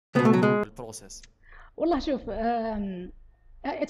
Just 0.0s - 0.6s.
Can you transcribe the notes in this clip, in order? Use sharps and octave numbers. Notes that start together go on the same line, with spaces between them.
C#2 B2 B3
A3
F#3
G#3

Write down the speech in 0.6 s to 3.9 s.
ال process والله شوف it